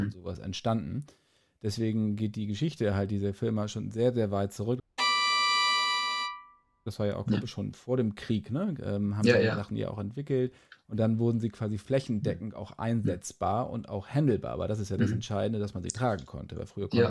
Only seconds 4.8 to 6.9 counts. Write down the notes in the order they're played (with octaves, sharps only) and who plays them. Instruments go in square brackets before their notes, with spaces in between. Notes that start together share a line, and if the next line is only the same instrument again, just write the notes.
[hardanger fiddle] B5 D6